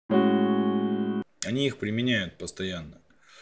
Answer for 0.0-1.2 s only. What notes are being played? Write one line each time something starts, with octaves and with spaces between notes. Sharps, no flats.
A2 G#3 C#4 F#4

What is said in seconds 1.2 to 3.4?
они их применяют постоянно.